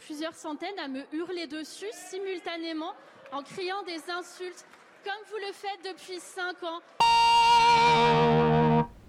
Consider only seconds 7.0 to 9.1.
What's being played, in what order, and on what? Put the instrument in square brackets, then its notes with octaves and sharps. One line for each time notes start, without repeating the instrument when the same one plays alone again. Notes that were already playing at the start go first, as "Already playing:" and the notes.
[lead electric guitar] D#2 A#4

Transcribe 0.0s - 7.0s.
plusieurs centaines à me hurler dessus simultanément en criant des insultes comme vous le faites depuis cinq ans.